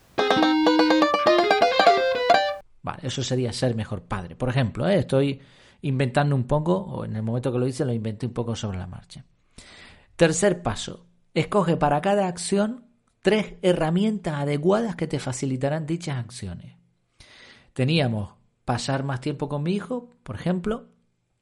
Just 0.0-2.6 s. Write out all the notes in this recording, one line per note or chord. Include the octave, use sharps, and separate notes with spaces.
C4 G#4
C4
D#4
C4
B4
B4
C5
D5
D5
F4 D#5
F5
G#4
G5
B4 F5
C5
D5 G5
G4 F5
C5
B4
F5
D5 G5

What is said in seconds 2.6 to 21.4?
Vale, eso sería ser mejor padre. Por ejemplo, ¿eh? estoy inventando un poco, o en el momento que lo hice lo inventé un poco sobre la marcha. Tercer paso, escoge para cada acción tres herramientas adecuadas que te facilitarán dichas acciones. Teníamos pasar más tiempo con mi hijo, por ejemplo,